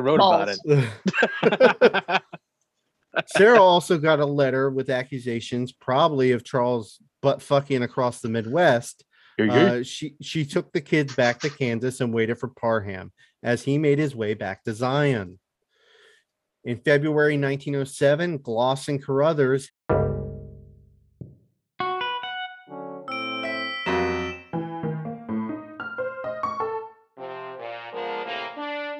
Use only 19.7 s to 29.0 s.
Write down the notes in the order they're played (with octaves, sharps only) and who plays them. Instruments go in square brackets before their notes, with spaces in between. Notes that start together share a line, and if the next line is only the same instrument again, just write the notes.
[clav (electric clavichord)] G1 C#2 G3
[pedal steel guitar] F#4
B4
F#5
[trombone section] D3 F#3 C#4
[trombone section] A2 C4 [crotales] E6 D7
[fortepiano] E5 [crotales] E6 B6
[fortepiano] F2 F#3 [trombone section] A#3 B3 G4 [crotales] E7
[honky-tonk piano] E3
D#3
A#3
A2
D#4
F6
C5
D#5
C#6
A4
[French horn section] C3 F3 C4
A#2
F3 G#3 A#3 B3 D4 A#4
A2 C3 E3 A#3
D4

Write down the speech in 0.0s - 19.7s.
wrote about it. Sarah also got a letter with accusations, probably of Charles butt fucking across the Midwest. Uh, she she took the kids back to Kansas and waited for Parham as he made his way back to Zion. In February 1907, Goss and Carothers